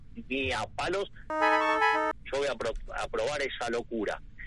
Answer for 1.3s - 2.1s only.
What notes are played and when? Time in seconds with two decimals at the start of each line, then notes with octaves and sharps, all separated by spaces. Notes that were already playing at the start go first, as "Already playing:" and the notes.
Already playing: D#4
1.41 A4 G#5 B5
1.52 B5
1.60 A5 C#6
1.68 A4
1.81 G#5 B5
1.94 D#4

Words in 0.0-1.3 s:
Y a palos